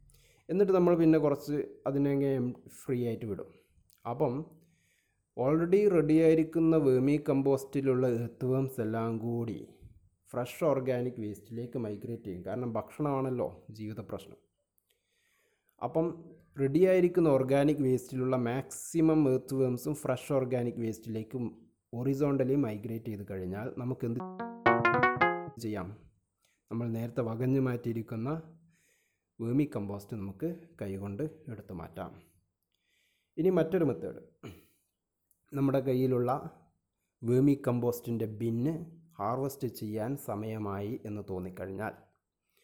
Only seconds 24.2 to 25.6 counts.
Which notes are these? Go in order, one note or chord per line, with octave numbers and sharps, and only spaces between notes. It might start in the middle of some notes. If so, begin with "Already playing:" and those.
Already playing: F#3
A#3
A#2 F#4
F4
B3
F#4
F3 G#4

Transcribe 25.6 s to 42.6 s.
ചെയ്യാം? നമ്മൾ നേരത്തെ വകഞ്ഞു മാറ്റിയിരിക്കുന്ന വേമി കമ്പോസ്റ്റ് നമുക്ക് കൈകൊണ്ട് എടുത്തു മാറ്റാം. ഇനി മറ്റൊരു മെത്തേഡ് നമ്മുടെ കയ്യിലുള്ള വേമി കമ്പോസ്റ്റിന്റെ ബിന്ന് ഹാർവസ്റ്റ് ചെയ്യാൻ സമയമായി എന്ന് തോന്നിക്കഴിഞ്ഞാൽ